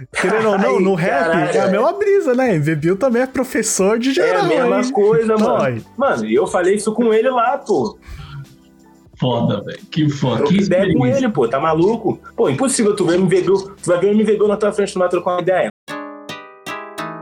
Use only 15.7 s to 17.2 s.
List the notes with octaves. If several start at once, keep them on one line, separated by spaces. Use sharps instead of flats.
G#3 D4 C#5
G4 B4 D#5
G#3 E4 G4
E3 A3 D#4